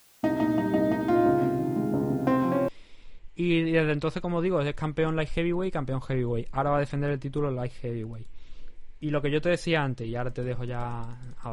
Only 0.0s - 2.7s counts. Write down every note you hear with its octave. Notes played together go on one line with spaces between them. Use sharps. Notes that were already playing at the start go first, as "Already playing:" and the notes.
C2 D#4
A#2 D#4
G3 D#4
C2 D#4
C2 D#4
A#2 F4
C#2
C3
D#3
G#3
C#2
C3
C3 C4
F3
C#4